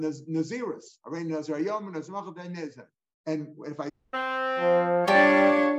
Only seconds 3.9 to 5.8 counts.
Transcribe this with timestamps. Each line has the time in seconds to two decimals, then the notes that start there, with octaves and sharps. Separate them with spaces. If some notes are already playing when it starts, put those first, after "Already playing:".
4.14 C4
4.59 F3
5.07 G3 D4 F4 G4 C#5 D5 A5